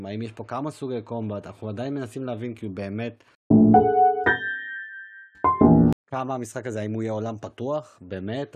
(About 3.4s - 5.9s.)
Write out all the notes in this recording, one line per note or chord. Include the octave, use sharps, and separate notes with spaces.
A#1 A2
G#4 A4 F#5
G6 A6 A#6
C6
A#1 E2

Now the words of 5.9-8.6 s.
כמה המשחק הזה, האם הוא יהיה עולם פתוח? באמת?